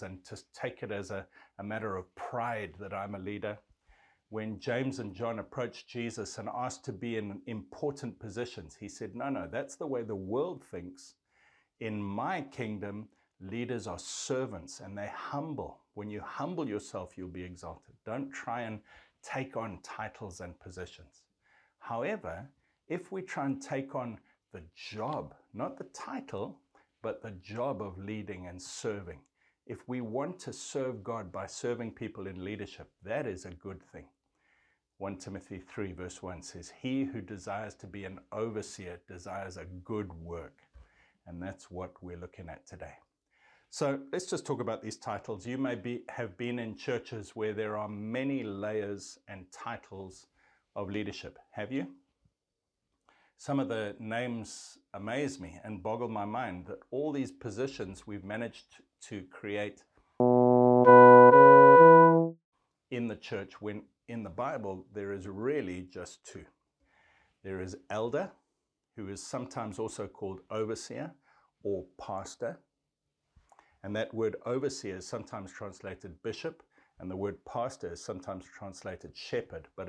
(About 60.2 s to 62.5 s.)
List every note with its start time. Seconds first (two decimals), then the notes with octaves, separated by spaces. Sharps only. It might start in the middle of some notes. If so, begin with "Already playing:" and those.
Already playing: B2
60.86 B2 B4
61.32 C#3 B4
61.78 E3